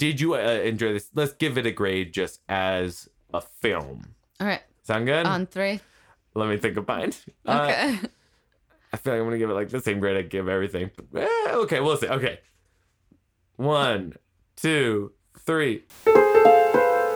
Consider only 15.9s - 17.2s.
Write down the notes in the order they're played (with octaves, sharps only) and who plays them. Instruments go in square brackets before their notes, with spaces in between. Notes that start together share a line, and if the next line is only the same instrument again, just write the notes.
[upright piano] A4
[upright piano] G#4 [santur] C5
[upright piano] A4
[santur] F5
[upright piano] B4 [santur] C5